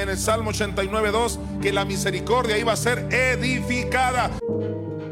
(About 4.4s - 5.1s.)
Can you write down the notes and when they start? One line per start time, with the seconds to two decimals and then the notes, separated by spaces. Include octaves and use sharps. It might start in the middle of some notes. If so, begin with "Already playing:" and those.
Already playing: A#4
4.48 G#2 E3
4.88 D#3